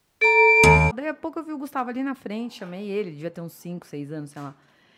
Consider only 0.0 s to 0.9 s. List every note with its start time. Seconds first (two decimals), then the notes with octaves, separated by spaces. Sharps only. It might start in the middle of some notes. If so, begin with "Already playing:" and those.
0.21 A4 A#5 D7
0.63 D#2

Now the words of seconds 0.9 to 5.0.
Daí a pouco eu vi o Gustavo ali na frente, chamei ele, devia ter uns 5, 6 anos, sei lá.